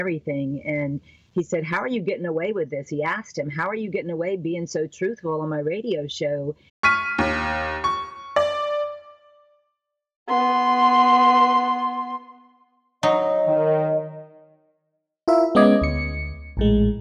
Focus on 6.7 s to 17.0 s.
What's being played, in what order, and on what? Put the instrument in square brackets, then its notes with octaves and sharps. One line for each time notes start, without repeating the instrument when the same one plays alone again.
[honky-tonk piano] C#6 F6 B6 D#7
D#2
C#6
D5
[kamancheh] B3 C6
[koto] F#3 D#4 [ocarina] D#5
[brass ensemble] D#3
[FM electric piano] E4 F4 A#4 E5
G#3 B3 C#4 D#5 D6 G#6
D2 C#7
A#1 A2 G#3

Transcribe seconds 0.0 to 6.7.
everything." And he said, "How are you getting away with this?" He asked him, "How are you getting away being so truthful on my radio show?"